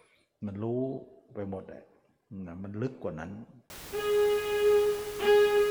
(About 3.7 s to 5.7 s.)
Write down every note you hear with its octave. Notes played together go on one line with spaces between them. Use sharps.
G#4
G#4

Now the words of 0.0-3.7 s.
มันรู้ไปหมดเลยนะมันลึกกว่านั้น